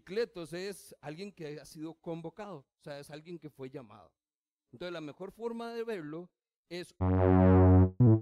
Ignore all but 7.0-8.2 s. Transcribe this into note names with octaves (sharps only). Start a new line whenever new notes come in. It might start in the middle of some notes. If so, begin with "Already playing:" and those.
Already playing: F#2
B2
A2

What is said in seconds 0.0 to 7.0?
cletos es alguien que ha sido convocado, o sea, es alguien que fue llamado. Entonces la mejor forma de verlo es